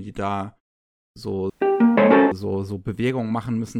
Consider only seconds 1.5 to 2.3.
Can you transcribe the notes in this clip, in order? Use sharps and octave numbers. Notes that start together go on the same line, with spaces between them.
G4
A#3
G#3 A4 C5 C#5 B5
C#4 F#4 A4 A#4 C5